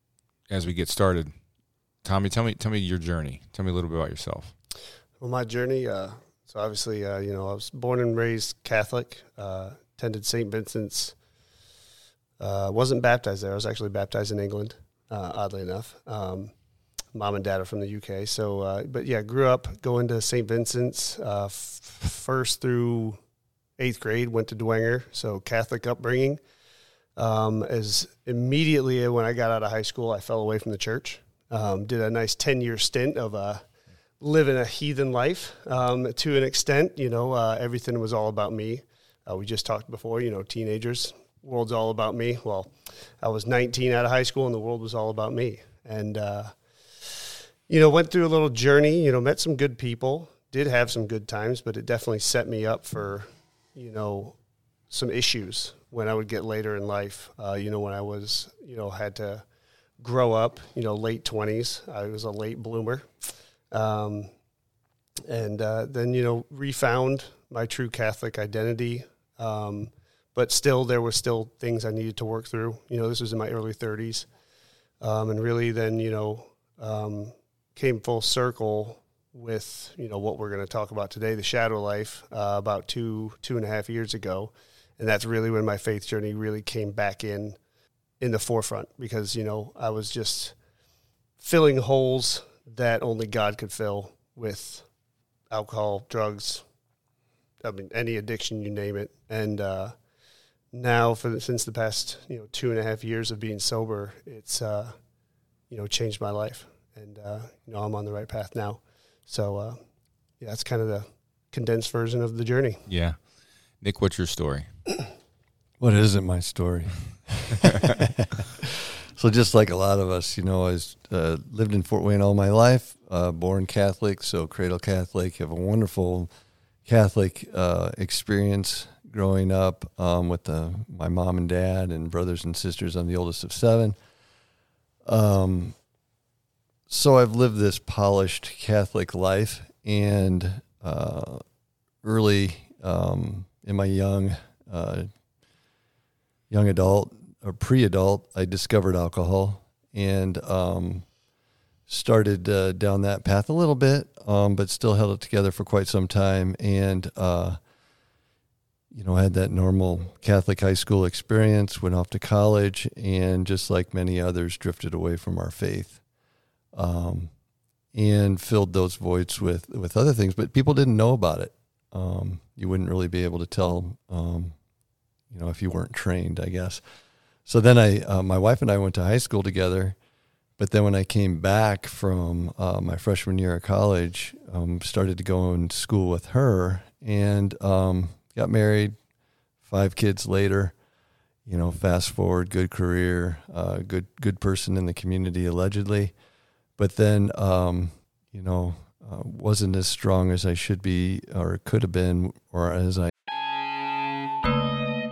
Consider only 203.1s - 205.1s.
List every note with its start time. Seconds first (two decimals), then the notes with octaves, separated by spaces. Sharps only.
203.28 C#3 G#5 A5
204.44 C#3 A3 A#3 B4 D#5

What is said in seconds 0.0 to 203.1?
as we get started, Tommy, tell me tell me your journey. Tell me a little bit about yourself. Well, my journey. Uh, so obviously, uh, you know, I was born and raised Catholic. Uh, attended St. Vincent's. Uh, wasn't baptized there. I was actually baptized in England, oddly enough. Um, mom and dad are from the UK. So, uh, but yeah, grew up going to St. Vincent's uh, f- first through eighth grade. Went to Dwenger, so Catholic upbringing. Um, as immediately when I got out of high school, I fell away from the church. Um, did a nice ten year stint of uh, living a heathen life um, to an extent. You know, uh, everything was all about me. Uh, we just talked before. You know, teenagers, world's all about me. Well, I was 19 out of high school, and the world was all about me. And uh, you know, went through a little journey, you know, met some good people, did have some good times, but it definitely set me up for, you know, some issues when I would get later in life. Uh, you know, when I was, you know, had to grow up, you know, late 20s. I was a late bloomer. Um, and uh, then, you know, refound my true Catholic identity. Um, but still, there was still things I needed to work through. You know, this was in my early 30s. Um, and really then, you know, um, came full circle with you know what we're going to talk about today, the shadow life, uh, about two two and a half years ago, and that's really when my faith journey really came back in in the forefront because you know I was just filling holes that only God could fill with alcohol, drugs, I mean any addiction, you name it, and uh, now for the, since the past you know two and a half years of being sober, it's uh, you know changed my life and uh, you know I'm on the right path now. So uh, yeah, that's kind of the condensed version of the journey. Yeah, Nick, what's your story? what isn't my story? so just like a lot of us, you know, I uh, lived in Fort Wayne all my life, uh, born Catholic, so cradle Catholic. Have a wonderful Catholic uh, experience growing up um, with the, my mom and dad and brothers and sisters. I'm the oldest of seven. Um, so I've lived this polished Catholic life, and uh, early um, in my young uh, young adult or pre-adult, I discovered alcohol and um, started uh, down that path a little bit, um, but still held it together for quite some time. And uh, you know, had that normal Catholic high school experience. Went off to college, and just like many others, drifted away from our faith um, and filled those voids with with other things. But people didn't know about it. Um, you wouldn't really be able to tell, um, you know, if you weren't trained, I guess. So then I, uh, my wife and I went to high school together. But then when I came back from uh, my freshman year of college, um, started to go in school with her and um, got married. Five kids later, you know, fast forward, good career, uh, good good person in the community allegedly but then um, you know uh, wasn't as strong as I should be or could have been or as I